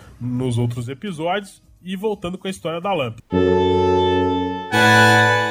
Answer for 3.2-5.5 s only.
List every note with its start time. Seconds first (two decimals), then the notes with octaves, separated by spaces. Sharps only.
3.32 F#2 A4
4.73 A2 B4 D5 F#5 G#5 A5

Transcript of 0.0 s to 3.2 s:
nos outros episódios, e voltando com a história da LAMP.